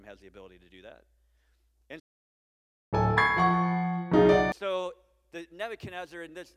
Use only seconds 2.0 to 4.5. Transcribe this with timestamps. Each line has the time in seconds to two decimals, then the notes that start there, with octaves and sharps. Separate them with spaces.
2.93 D1 A4 G#5
3.17 B5 C#6 G#6 C7
3.36 F3 F#5 C#6
4.11 B1 C#3 D#4 F4 G#4
4.29 D5 F#5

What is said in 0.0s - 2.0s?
has the ability to do that. And